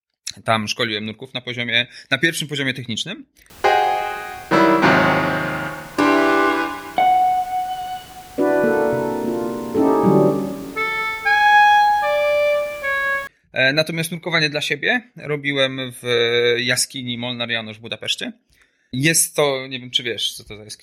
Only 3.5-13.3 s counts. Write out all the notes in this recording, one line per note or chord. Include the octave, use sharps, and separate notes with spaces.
F#4 G#4 C5 D#5 G5 G#5
D#3 F#3 G3 E4
D#2 G#2 C3 F3 F#3 C4
E3 D4 G4 E5 C6
F#5
D4 E4 F#4 B4 D5
A#3 A4
C3
A#3 F4
C#4 D#4 E4 G4 A4
D3 E3 F#3 G3
A4
G#5
D5
C#5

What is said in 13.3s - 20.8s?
E, natomiast nurkowanie dla siebie robiłem w jaskini Molnar w Budapeszcie. Jest to, nie wiem czy wiesz, co to za,